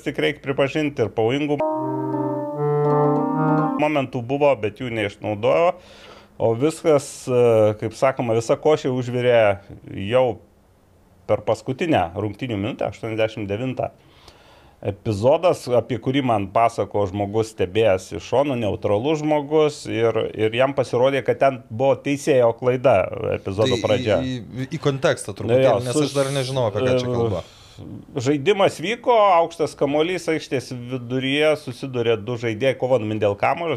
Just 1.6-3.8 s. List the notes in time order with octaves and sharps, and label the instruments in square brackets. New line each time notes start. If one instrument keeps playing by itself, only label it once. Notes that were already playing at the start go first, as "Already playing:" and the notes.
Already playing: [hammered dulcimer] D#4 F4 G4
[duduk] C3
[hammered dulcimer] D4
[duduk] D3
[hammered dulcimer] D4
C4
D4
A#3
[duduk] D#3
[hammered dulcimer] D4
C4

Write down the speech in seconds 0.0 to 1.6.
tik reikia pripažinti ir pavojingų